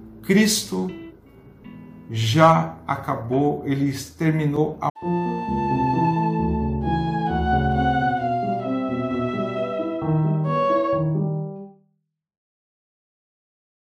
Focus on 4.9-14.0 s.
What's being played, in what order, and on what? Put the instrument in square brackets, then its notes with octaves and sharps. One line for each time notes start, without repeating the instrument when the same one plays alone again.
[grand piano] F3 [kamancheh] A5
[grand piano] A#3
C#2
C3
E3
A3
D2
C#3
[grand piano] E3 [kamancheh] G#5
[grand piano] A3
[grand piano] D2 [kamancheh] F#5
[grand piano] C#3
[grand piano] C4 [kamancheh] F#5
[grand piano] B2
[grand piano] B2 [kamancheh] F5
[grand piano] G3
[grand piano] C4 [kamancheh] E5
[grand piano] B2
B2
G3
B3
E4
D#3
G3
[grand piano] B3 [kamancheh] C#5
[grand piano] E4
D#3
G3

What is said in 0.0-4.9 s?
Cristo já acabou, ele exterminou a